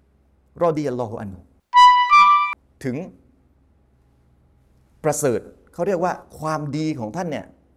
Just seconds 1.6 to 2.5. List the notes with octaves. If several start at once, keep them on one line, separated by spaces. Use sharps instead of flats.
B5
D6